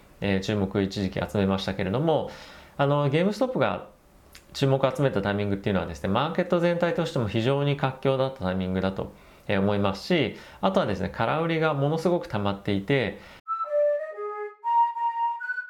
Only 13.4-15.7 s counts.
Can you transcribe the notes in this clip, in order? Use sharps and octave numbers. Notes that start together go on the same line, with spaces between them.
E6
D5
D#5
G#4
A#5
A#5
F#6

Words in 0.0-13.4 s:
えー注目を一時期集めましたけれども、あの、ゲームストップが注目を集めたタイミングっていうのはですね、マーケット全体としても非常に活況だったタイミングだと思いますし、あとはですね、空売りがものすごく溜まっていて、